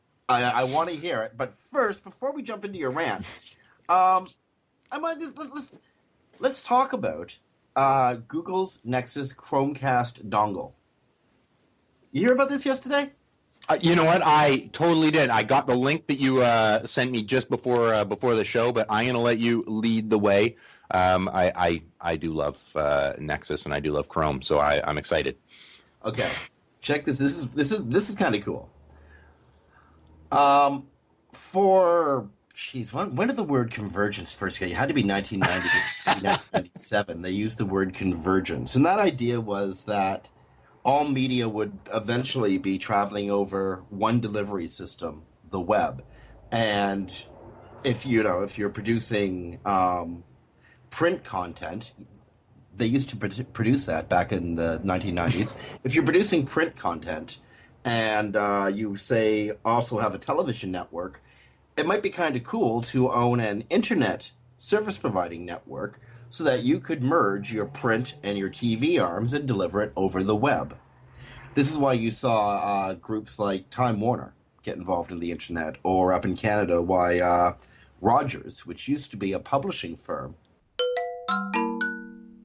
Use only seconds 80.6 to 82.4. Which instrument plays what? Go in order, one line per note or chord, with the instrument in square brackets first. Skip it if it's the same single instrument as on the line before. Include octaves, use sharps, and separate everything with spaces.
[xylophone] B4
F5
[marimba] G3 F#5 C6 [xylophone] E6 F6
[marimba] A#3 E4 A#4 [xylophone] A5 B5
[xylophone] F#6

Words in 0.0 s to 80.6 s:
I want to hear it, but first, before we jump into your rant, um, I might just let's let's, let's talk about uh, Google's Nexus Chromecast dongle. You hear about this yesterday? Uh, you know what? I totally did. I got the link that you uh, sent me just before uh, before the show, but I'm going to let you lead the way. Um, I, I I do love uh, Nexus and I do love Chrome, so I, I'm excited. Okay, check this. This is this is this is kind of cool. Um, for jeez, when when did the word convergence first get? It had to be 1990, 1997. They used the word convergence, and that idea was that all media would eventually be traveling over one delivery system, the web. And if you know, if you're producing um, print content, they used to pr- produce that back in the 1990s. if you're producing print content and uh, you say also have a television network, it might be kind of cool to own an internet service providing network so that you could merge your print and your TV arms and deliver it over the web. This is why you saw uh, groups like Time Warner get involved in the internet, or up in Canada, why uh, Rogers, which used to be a publishing firm,